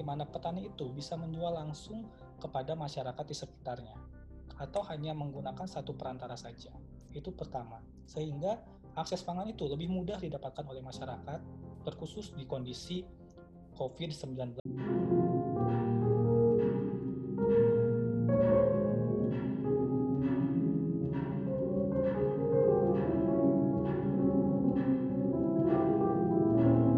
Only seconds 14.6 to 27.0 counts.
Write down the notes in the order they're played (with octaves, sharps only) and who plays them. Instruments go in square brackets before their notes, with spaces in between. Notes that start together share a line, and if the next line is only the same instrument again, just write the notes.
[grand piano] C3
G#3
F4
F3
C3 F4
C3
C3
A#2 G4
G3
A#2
A#2 G#4
A#2
A#4
A#2
G3 G#4
C3
C3
G3
G3
G3
G#3 A#4
A#2
A#2
A#2
F3
A#2
G#3 C#5
G#3 C#5
C5
G#3
G#3
A#2
G#3
C3
G#3
C3
C3 G#4
C3
C3
C#3
C#3
E3
G#3
C#3
E3
C#3
G3
C#3
C#3 C5
G3
C#5
G3
C#3 C5
C#3
G#4
C#3
C#3 A#4
C#3 C5
G#4
G3 G4
C#3 F4
G3 C#4
E4
C#3
G3 C#4
C#3
C#3
C#3 C#4
G3
C#3
C4
G3 C#4
C#3
C#4
C#3
C#4
C3 C4
C3
G3
C3 C#4
G3
E4
C3
C#3 E4
F4
C#3 G4
G#3 G#4
F3 G4
G#3 F4
G#3 E4
A#2 E4
C#4
A#2 C4
A#2 C#4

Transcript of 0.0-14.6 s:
mana petani itu bisa menjual langsung kepada masyarakat di sekitarnya atau hanya menggunakan satu perantara saja. Itu pertama. Sehingga akses pangan itu lebih mudah didapatkan oleh masyarakat terkhusus di kondisi COVID-19